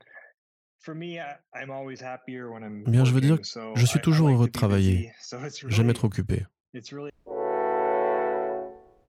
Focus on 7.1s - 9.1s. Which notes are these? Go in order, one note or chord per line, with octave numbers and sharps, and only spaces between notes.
A2 C#3 F#4 A4 B4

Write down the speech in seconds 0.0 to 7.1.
Bien, je veux dire, je suis toujours heureux de travailler. J'aime être occupé.